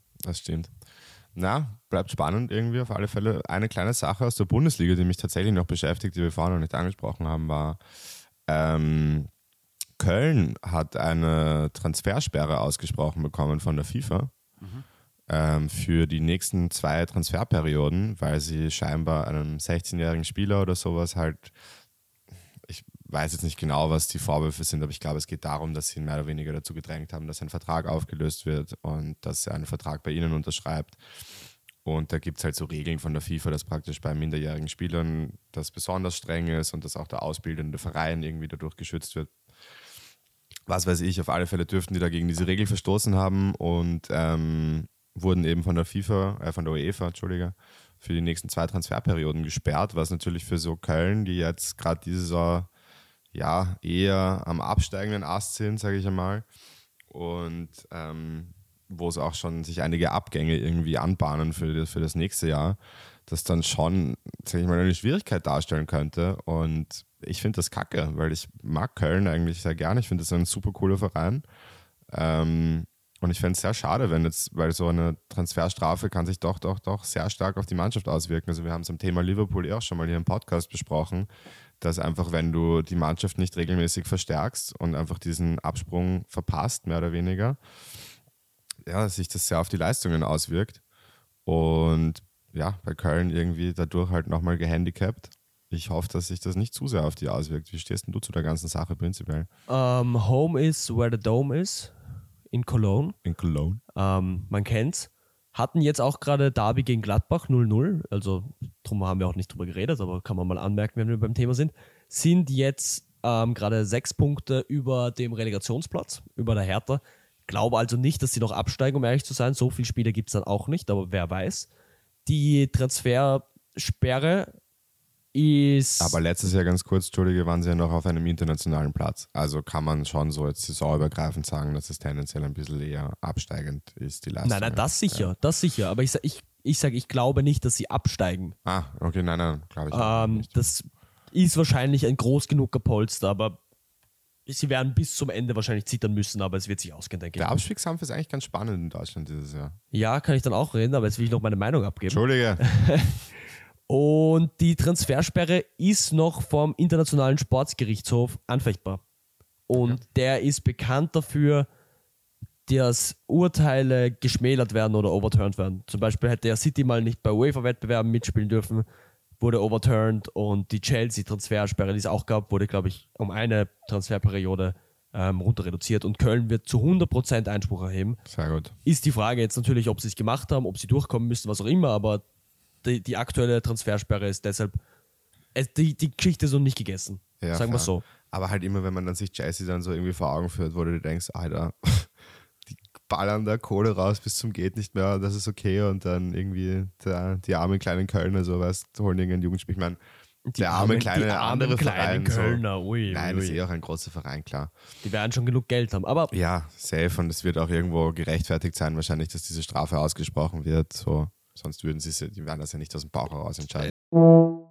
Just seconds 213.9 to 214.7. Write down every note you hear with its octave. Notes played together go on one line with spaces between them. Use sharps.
E3